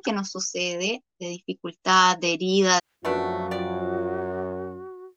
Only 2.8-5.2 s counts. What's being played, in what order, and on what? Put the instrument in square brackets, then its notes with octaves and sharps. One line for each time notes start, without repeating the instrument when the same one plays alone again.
[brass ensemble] F#2 [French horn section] F3 F4 [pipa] A3 B3 D4 [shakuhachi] F#4
[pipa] G4 D5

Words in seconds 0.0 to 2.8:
que nos sucede, de dificultad, de herida,